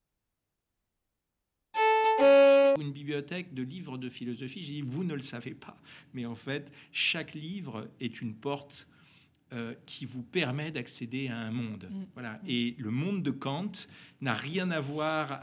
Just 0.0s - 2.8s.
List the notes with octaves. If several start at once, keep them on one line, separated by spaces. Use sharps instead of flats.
A4
C#4